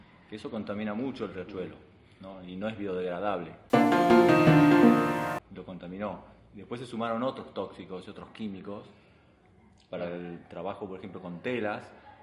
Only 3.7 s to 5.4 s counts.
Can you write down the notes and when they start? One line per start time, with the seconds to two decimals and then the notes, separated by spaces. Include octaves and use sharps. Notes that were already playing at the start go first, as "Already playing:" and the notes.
3.73 D3 A#3 D4
3.92 F3 F4
4.10 F3 A#3 F4
4.28 D#3 D#4
4.47 D3 D#3 D4
4.71 F3 F4
4.83 A#3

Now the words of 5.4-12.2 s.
lo contaminó. Después se sumaron otros tóxicos y otros químicos para el trabajo, por ejemplo, con telas.